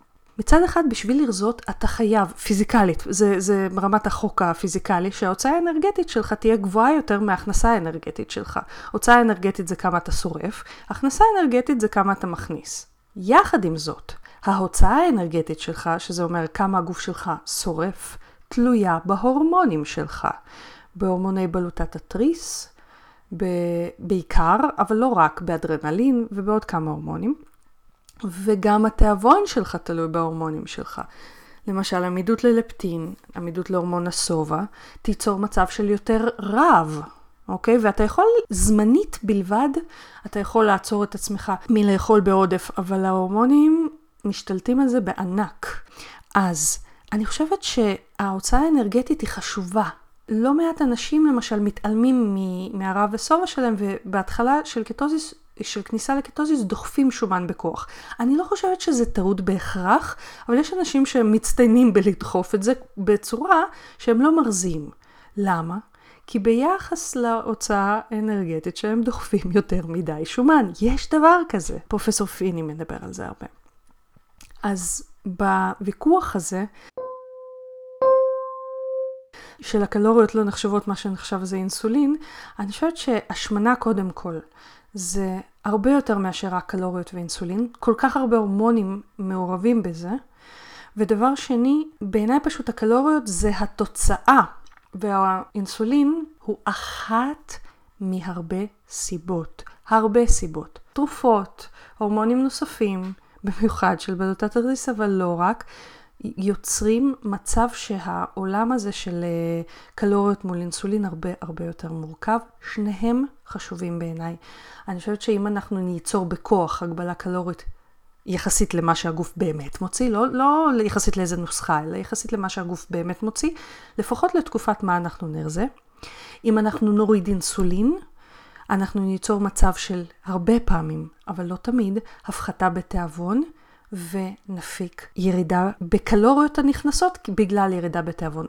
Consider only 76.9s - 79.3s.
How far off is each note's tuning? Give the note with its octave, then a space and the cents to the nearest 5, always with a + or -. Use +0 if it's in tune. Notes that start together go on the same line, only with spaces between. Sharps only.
C5 -35
C5 +5